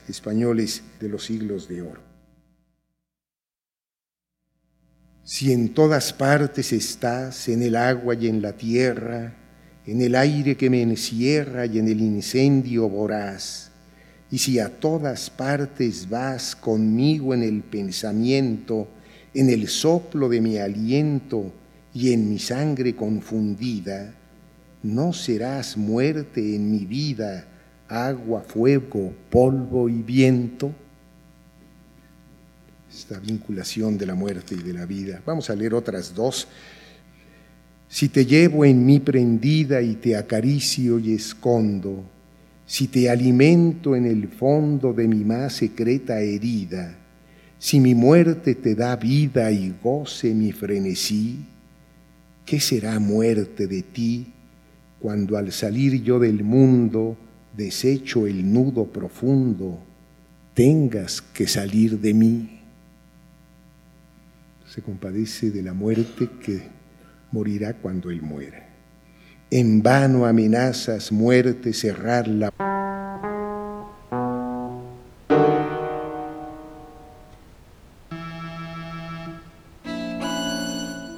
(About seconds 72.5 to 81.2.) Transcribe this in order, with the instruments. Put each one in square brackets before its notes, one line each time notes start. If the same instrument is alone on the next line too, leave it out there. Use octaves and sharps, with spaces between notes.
[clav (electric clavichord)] G3
G#3
B2
[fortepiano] D3 D#3 F#4
[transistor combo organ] E3
[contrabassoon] A#1 [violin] E4
[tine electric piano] C#4 E4 [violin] F#6